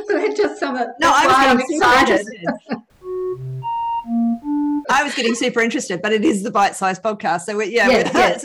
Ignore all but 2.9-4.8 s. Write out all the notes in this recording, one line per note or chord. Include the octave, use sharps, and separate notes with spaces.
F#4
C3
A#5
A#3
D4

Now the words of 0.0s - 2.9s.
Just some. No, I was getting super interested.